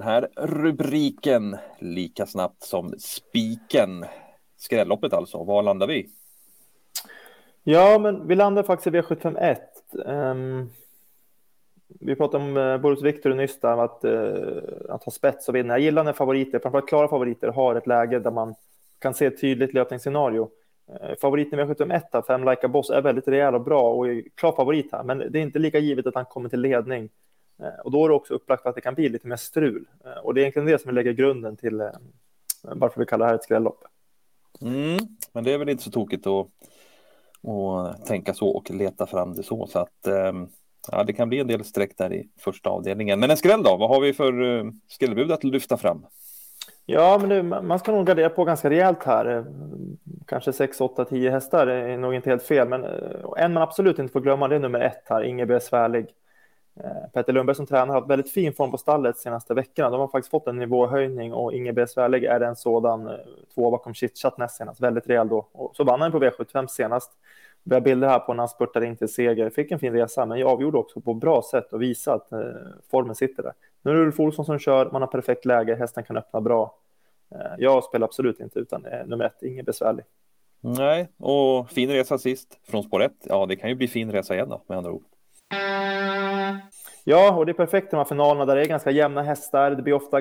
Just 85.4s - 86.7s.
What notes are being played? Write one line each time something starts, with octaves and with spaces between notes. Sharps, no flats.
G3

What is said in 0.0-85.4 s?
här rubriken lika snabbt som spiken. Skrälloppet alltså, var landar vi? Ja, men vi landar faktiskt i V751. Um, ehm, vi pratade om uh, Boris Victor nyss där, att, uh, att ha spets och vinna. Jag gillar när favoriter, framförallt klara favoriter, har ett läge där man kan se ett tydligt löpningsscenario. Uh, favoriten i V751, Fem Like a Boss, är väldigt rejäl och bra och är klar favorit här, men det är inte lika givet att han kommer till ledning. Eh, och då är det också upplagt för att det kan bli lite mer strul. Eh, och det är egentligen det som lägger grunden till eh, varför vi kallar det här ett skrällopp. Mm, men det är väl inte så tokigt att, att tänka så och leta fram det så. Så att ja, det kan bli en del streck där i första avdelningen. Men en skräll då? Vad har vi för skrällbud att lyfta fram? Ja, men det, man ska nog gardera på ganska rejält här. Kanske 6, 8, 10 hästar är nog inte helt fel. Men en man absolut inte får glömma det är nummer ett här, Ingeberg Svärlig. Eh, Petter Lundberg som tränare har haft väldigt fin form på stallet senaste veckorna. De har faktiskt fått en nivåhöjning och Inge B. Svärlig är en sådan. Eh, Två bakom Chitchat näst senast, väldigt rejäl då. Och så vann han på V75 senast. Vi har bilder här på när han spurtade in till seger. Fick en fin resa, men jag avgjorde också på bra sätt och visade att eh, formen sitter där. Nu är det Ulf Olsson som kör, man har perfekt läge, hästen kan öppna bra. Eh, jag spelar absolut inte utan eh, nummer ett, Inge Besvärlig. Nej, och fin resa sist från spår ett. Ja, det kan ju bli fin resa igen då, med andra ord.